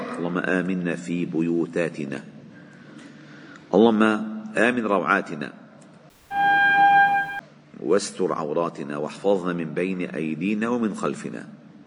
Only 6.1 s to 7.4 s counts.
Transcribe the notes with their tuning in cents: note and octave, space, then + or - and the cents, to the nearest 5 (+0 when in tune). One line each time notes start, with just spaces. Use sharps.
G5 +35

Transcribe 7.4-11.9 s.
واستر عوراتنا واحفظنا من بين أيدينا ومن خلفنا